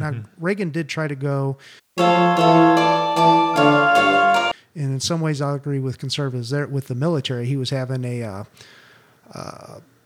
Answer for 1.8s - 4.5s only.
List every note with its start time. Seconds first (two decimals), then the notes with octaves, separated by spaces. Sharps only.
1.98 F3 F4 A4 C#5
2.37 E3 F4 A4 C#5
2.77 D5 A5 D6
3.16 E3 D5 A5 D6
3.56 D3 F4 C#5 F5
3.95 G2 F4 C#5 F5
4.34 A#4 D5